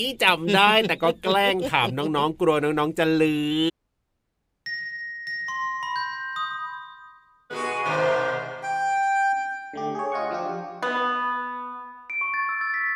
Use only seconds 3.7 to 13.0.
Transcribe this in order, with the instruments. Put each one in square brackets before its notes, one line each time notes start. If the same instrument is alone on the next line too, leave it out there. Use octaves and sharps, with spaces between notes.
[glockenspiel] A#6
A#6
C6
B5
G6
D#6
[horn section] B2 B3 B4 [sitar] G#3 F#4 G#4
[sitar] G#2 B2 D#3 [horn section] C5
[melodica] G5
[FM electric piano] D3 A3 G4
G#4 C#5
F4 D#5 F#5 C#6
F3 D4 F4 G4
[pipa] B3
[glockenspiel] D7
C#6
A6
E6
A6
B6